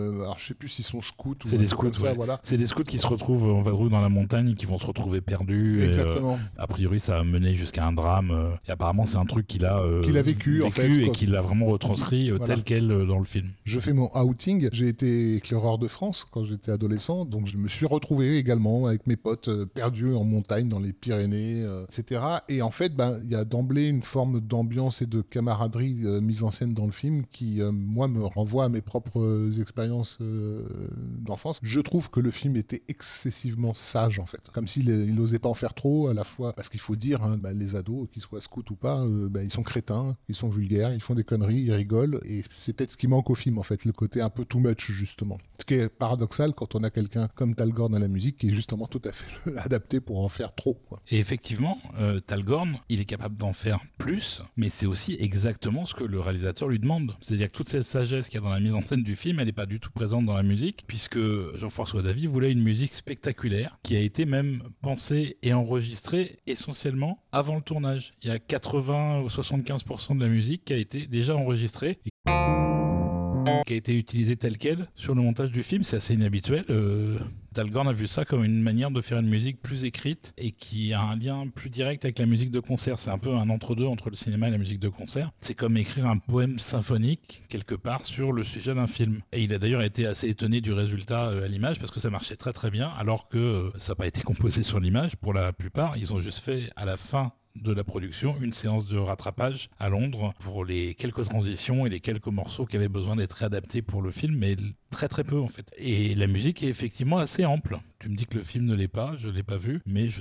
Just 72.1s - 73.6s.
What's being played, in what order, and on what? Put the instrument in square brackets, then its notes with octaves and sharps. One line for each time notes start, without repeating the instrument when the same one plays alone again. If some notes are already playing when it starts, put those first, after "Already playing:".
[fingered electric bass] D2 [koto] F3
[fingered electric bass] D#3
D2
F2
F2
C3
[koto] D3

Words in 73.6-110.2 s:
qui a été utilisée telle qu'elle sur le montage du film. C'est assez inhabituel. Euh, Dalgorn a vu ça comme une manière de faire une musique plus écrite et qui a un lien plus direct avec la musique de concert. C'est un peu un entre-deux entre le cinéma et la musique de concert. C'est comme écrire un poème symphonique quelque part sur le sujet d'un film. Et il a d'ailleurs été assez étonné du résultat euh, à l'image parce que ça marchait très très bien alors que euh, ça n'a pas été composé sur l'image pour la plupart. Ils ont juste fait à la fin de la production une séance de rattrapage à Londres pour les quelques transitions et les quelques morceaux qui avaient besoin d'être réadaptés pour le film, mais très très peu en fait. Et la musique est effectivement assez ample. Tu me dis que le film ne l'est pas, je l'ai pas vu, mais je